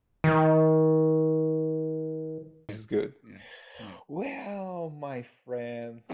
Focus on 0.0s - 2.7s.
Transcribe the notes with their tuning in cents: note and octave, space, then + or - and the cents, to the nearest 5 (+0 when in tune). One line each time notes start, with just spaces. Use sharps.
D#3 +30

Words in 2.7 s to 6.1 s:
Yeah. is good. Yeah. yeah. Well, my friend,